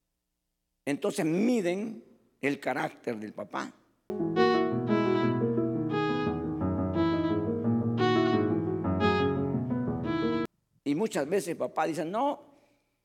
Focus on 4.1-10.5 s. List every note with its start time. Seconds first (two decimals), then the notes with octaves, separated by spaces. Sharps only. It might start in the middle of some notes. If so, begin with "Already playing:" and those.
Already playing: G#3 F#4
4.19 E3
4.37 A#3 F#4
4.54 E4
4.72 B2
4.89 G#3 E4
5.06 F#4
5.23 B2
5.41 A#3
5.57 E4
5.75 D#3
5.91 D#3 G#4
6.09 B3
6.26 E2
6.43 D#3
6.61 F#2
6.78 F#2
6.95 E3 E4
7.12 D#4
7.30 G#2
7.46 A#3
7.64 A#2
7.81 A#2
7.98 D#3 F#4
8.16 E4
8.33 G#2
8.50 E3
8.67 F#4
8.84 F#2
9.01 F#3 G#4
9.19 C#3
9.36 C#3
9.53 B2
9.70 B3
9.87 E2
10.04 D#3 E4
10.22 A#3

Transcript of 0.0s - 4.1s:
Entonces miden el carácter del papá.